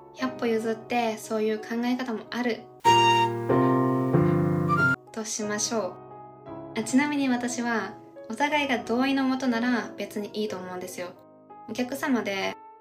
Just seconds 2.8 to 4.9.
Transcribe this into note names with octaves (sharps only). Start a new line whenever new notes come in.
A#2 G3 A#3 A#5
C3 G3 C4 F4 A#4
G2 D3 F3 C4
D6
C3 F6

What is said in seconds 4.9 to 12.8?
としましょう。あちなみに私はお互いが同意のもとなら別にいいと思うんですよ。お客様で